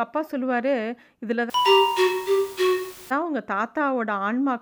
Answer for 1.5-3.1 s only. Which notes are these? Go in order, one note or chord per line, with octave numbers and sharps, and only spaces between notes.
B5
G4 A#5
F#4
G4
F#4